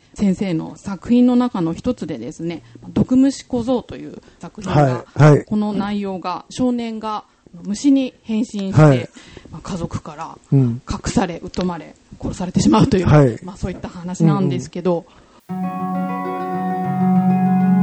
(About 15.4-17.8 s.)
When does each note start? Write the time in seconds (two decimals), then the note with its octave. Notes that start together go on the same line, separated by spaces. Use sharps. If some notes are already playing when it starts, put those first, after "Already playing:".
15.49 F#3
15.63 C#4
15.79 F#3
15.95 C#4
16.09 B4
16.25 F#4
16.40 F#4
16.54 F#3
16.70 F#4
16.84 C#3
17.00 F#3
17.15 F#3
17.30 G#4
17.46 G#3
17.60 G#3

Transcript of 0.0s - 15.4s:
先生の作品の中の一つでですね、毒虫小僧という作品が、はいはい、この内容が、少年が虫に変身して、はい、まあ、家族から隠され、疎まれ、殺されてしまうという、まあ、そういった話なんですけど、うん